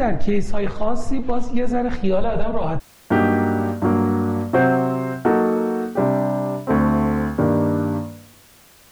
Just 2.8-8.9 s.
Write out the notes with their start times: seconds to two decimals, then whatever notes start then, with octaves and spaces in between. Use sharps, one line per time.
3.10 G2 F#3 A#3 D#4 G4
3.82 G2 F#3 A#3
4.53 C3 F#3 C4 F#4 C5
5.25 F#3 A#3 D#4 F#4 A4
5.95 C3 G3 D4 G4
6.67 D2 D3 A3 C4
7.38 G2 D#3 G3 A#3 D4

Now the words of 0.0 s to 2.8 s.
در case های خاصی باز یه ذره خیال آدم راحت